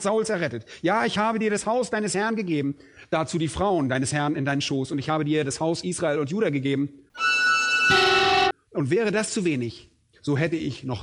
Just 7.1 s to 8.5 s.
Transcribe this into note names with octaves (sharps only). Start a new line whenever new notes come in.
E6 F#6
F#4 G4